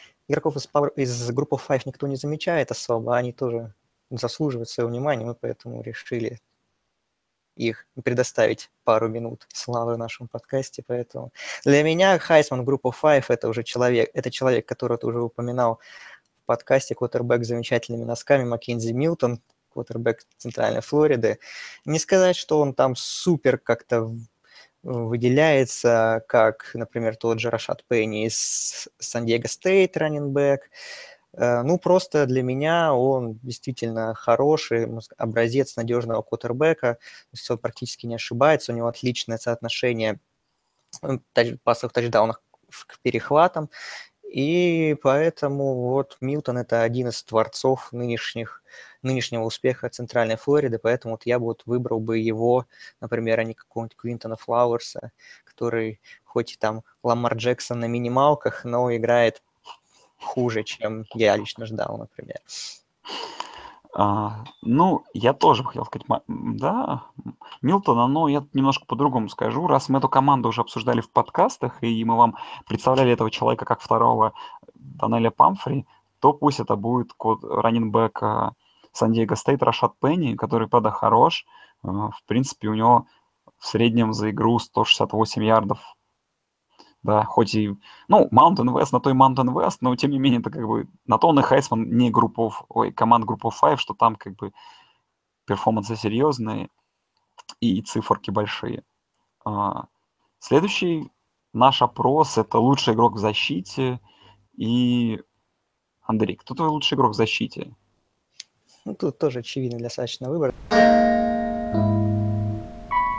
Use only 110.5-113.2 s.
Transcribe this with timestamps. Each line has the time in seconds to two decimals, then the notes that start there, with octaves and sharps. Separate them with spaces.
110.71 G#3 A#3 D#4
111.72 G#2 E4
112.91 B5 C#6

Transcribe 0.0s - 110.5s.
игроков из, Power, из группы 5 никто не замечает особо, они тоже заслуживают своего внимания, мы поэтому решили их предоставить пару минут славы в нашем подкасте, поэтому для меня Хайсман группа Five это уже человек, это человек, которого ты уже упоминал в подкасте, квотербек с замечательными носками, Маккензи Милтон, квотербек Центральной Флориды. Не сказать, что он там супер как-то выделяется, как, например, тот же Рашад Пенни из San Diego State, running back, ну, просто для меня он действительно хороший образец надежного квотербека. То есть он практически не ошибается, у него отличное соотношение пасовых тачдаунов к перехватам. И поэтому вот Милтон– это один из творцов нынешних, нынешнего успеха Центральной Флориды, поэтому вот я бы вот выбрал бы его, например, а не какого-нибудь Квинтона Флауэрса, который хоть и там Ламар Джексон на минималках, но играет хуже, чем я лично ждал, например. А, ну, я тоже хотел сказать, да, Милтона, но я немножко по-другому скажу. Раз мы эту команду уже обсуждали в подкастах, и мы вам представляли этого человека как второго Данеля Памфри, то пусть это будет код раннинбэк Сан-Диего Стейт Рашат Пенни, который, правда, хорош. А, в принципе, у него в среднем за игру 168 ярдов да, хоть и, ну, Mountain West на то и Mountain West, но тем не менее это как бы на то он и Хайсман не группов, ой, команд группов 5, что там как бы перформансы серьезные и циферки большие. А, следующий наш опрос– это лучший игрок в защите и Андрей, кто твой лучший игрок в защите? Ну, тут тоже очевидный достаточно выбор.